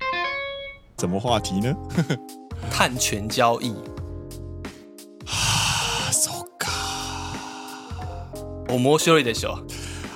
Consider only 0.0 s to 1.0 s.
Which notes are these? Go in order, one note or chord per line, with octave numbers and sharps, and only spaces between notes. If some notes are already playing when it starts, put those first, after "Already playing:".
C5
F4
C#5